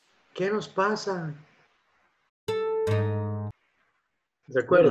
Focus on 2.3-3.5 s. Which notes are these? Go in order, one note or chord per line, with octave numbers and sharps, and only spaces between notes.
A4
G#2 D#4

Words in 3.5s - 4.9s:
¿De Bueno, acuerdo?